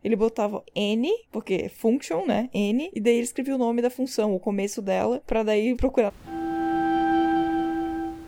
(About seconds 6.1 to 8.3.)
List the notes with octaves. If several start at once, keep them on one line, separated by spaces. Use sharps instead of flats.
E4 G5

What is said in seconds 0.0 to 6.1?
Ele botava N, porque function, né? N, e daí ele escrevia o nome da função, o começo dela, pra daí procurar